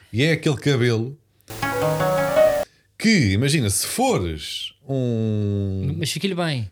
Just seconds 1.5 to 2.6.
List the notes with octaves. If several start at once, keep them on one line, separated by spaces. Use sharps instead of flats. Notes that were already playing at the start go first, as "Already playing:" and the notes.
Already playing: A2
C#4
B4
D#3
F#3 C#5
C#4
D5
F#4 D#5
D5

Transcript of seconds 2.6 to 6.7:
que, imagina, se fores um Mas fica-lhe bem.